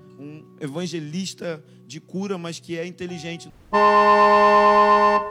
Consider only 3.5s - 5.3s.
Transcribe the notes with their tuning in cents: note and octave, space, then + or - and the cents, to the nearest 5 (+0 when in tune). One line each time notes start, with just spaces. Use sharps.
G#3 +0 A5 +30 C6 +0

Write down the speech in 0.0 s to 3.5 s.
um evangelista de cura, mas que é inteligente.